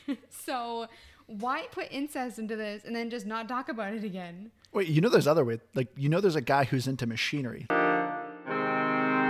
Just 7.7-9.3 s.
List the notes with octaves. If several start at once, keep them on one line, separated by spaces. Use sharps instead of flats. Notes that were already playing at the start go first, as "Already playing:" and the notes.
Already playing: D3 F3 A#3 D#4 G4
C3 D#3 G#3 C4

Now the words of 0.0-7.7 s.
so why put incest into this and then just not talk about it again? Wait, you know there's other way. Like you know there's a guy who's into machinery.